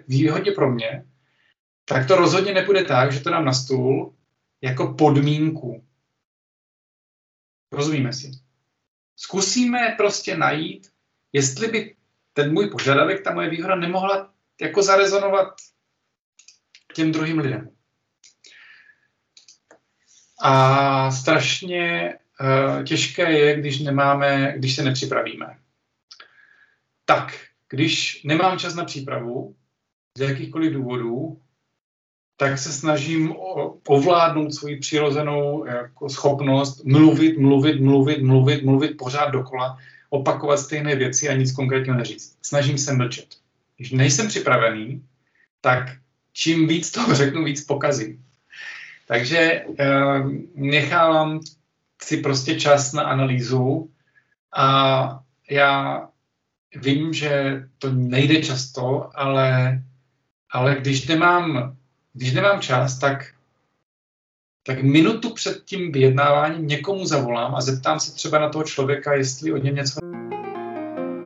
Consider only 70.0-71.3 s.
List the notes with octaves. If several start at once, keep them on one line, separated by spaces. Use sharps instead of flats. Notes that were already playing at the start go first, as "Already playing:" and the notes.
Already playing: F3
A#2
G#4
G4
A#2 F4
D#4
F3 C4